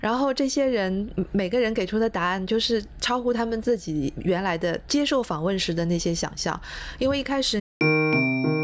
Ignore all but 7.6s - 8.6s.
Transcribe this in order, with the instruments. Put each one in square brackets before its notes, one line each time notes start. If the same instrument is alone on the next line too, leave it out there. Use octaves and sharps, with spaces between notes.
[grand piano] D#3 [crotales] D7
[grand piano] C3 [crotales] D7
[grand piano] D#3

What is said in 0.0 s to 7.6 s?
然后这些人每个人给出的答案就是超乎他们自己原来的接受访问时的那些想象，因为一开开始。